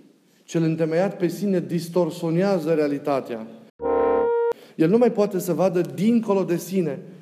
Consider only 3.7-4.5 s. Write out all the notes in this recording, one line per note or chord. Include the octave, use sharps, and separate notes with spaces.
D2 D3 A3 C4 A#4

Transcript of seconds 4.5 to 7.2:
El nu mai poate să vadă dincolo de sine.